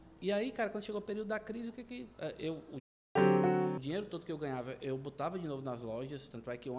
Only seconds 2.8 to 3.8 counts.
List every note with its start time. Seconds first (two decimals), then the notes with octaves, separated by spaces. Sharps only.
3.15 D3 F#3 C4 G4
3.44 F#4